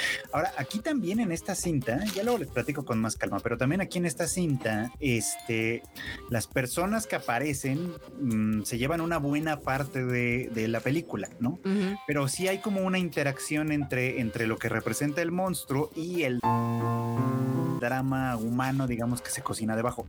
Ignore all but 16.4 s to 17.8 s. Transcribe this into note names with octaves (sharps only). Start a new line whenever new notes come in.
A#2 A5
A#2
C3
E3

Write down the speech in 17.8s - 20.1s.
drama humano, digamos, que se cocina debajo.